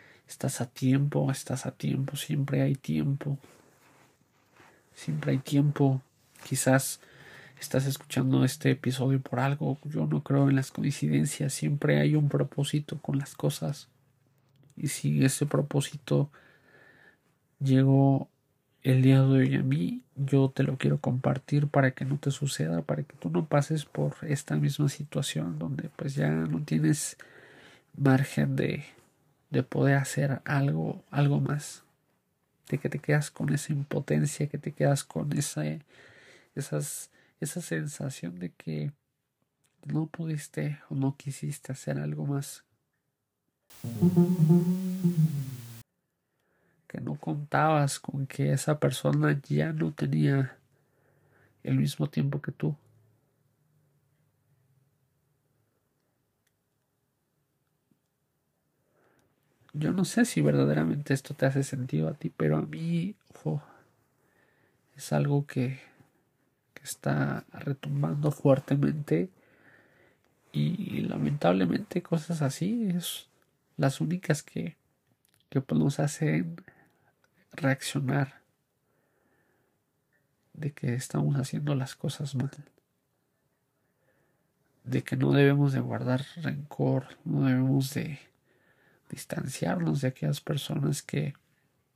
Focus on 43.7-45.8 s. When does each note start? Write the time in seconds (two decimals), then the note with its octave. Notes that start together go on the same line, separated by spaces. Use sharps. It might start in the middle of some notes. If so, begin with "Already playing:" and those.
43.84 A#2
43.95 G#2
44.02 F3
44.06 F#3
44.17 F3
44.28 F#3
44.39 D#3
44.49 F3
44.60 F#3
45.04 F3
45.15 D#3
45.26 C#3
45.37 C3
45.48 A#2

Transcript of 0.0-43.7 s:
Estás a tiempo, estás a tiempo, siempre hay tiempo. Siempre hay tiempo. Quizás estás escuchando este episodio por algo. Yo no creo en las coincidencias. Siempre hay un propósito con las cosas. Y si ese propósito llegó el día de hoy a mí, yo te lo quiero compartir para que no te suceda, para que tú no pases por esta misma situación donde pues ya no tienes margen de, de poder hacer algo, algo más. De que te quedas con esa impotencia, que te quedas con esa, esas, esa sensación de que no pudiste o no quisiste hacer algo más,